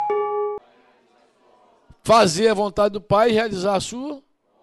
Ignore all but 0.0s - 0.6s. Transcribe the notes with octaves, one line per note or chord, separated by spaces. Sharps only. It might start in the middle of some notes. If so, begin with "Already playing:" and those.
Already playing: G#5
G#4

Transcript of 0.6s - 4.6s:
fazer a vontade do Pai e realizar a sua.